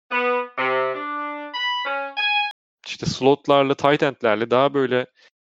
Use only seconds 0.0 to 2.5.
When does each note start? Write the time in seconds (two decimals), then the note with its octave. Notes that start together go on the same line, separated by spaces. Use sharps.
0.11 B3
0.57 C3
0.94 D4
1.54 B5
1.85 C#4
2.17 G#5